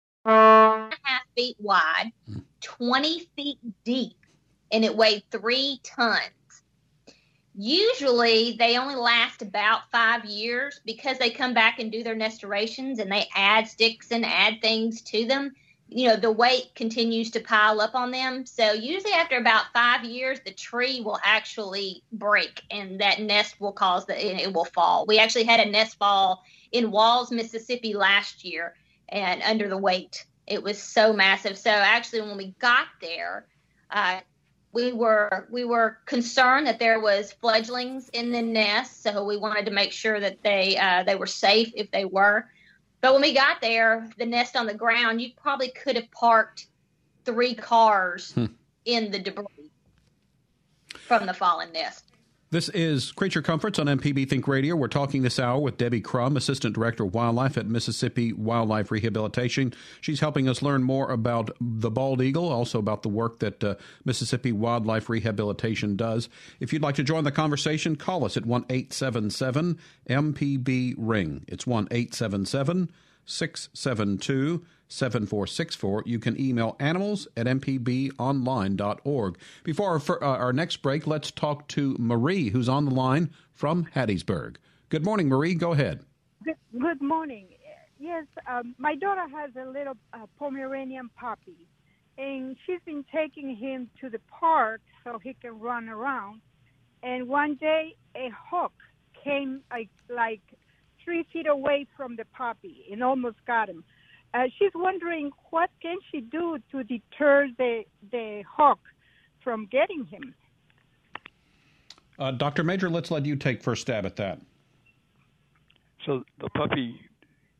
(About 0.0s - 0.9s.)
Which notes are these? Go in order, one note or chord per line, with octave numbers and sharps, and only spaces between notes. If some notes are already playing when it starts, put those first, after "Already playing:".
A3